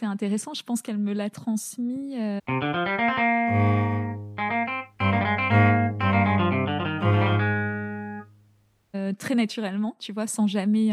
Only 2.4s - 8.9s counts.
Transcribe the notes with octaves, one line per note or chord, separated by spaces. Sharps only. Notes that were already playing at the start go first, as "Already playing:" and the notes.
C3
D3
F3
G3
A#3
C4
A#3
G#2
G#3
A#3
C4
G2 C4
A#3
G3
G#3
C4
G#2 A#3
G2 C4
A#3
G#3
F3
C3
D3
F3
D#3
G#2 F3
F3
G3
F3
G#3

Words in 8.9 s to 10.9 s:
très naturellement, tu vois, sans jamais